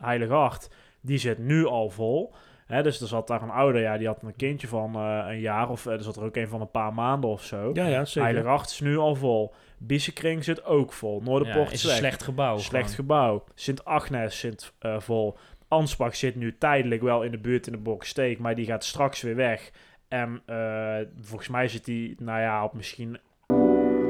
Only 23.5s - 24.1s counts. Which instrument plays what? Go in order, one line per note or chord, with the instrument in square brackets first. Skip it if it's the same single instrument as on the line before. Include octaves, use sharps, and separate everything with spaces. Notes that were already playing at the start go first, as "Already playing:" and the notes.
Already playing: [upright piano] C2 B3 D4
F#3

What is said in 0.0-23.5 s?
Heilige Hart, die zit nu al vol. Hè, dus er zat daar een ouder, ja, die had een kindje van eh, een jaar of eh, er zat er ook een van een paar maanden of zo. Ja, ja, zeker. Heilige Hart is nu al vol. Bissekring zit ook vol. Ja, Noorderpoort is een slecht. slecht gebouw. Slecht gewoon. gebouw. Sint-Agnes zit eh, vol. Ansbach zit nu tijdelijk wel in de buurt in de Boksteek, maar die gaat straks weer weg. En volgens mij zit die, nou ja, op misschien